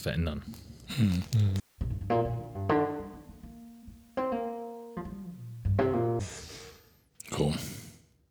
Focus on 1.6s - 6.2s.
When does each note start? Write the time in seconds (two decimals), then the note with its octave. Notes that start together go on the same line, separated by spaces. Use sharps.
1.81 C3
1.90 G2
2.01 G2
2.10 A#2
2.25 A#2
2.39 D3
2.55 G2
2.69 D3
2.99 G3
3.14 C4
3.29 A#3
3.43 A#3
3.87 A#3
4.17 C4
4.32 A#3
4.97 F3
5.05 G3
5.35 A#2
5.65 G2
5.78 C3
5.93 A#2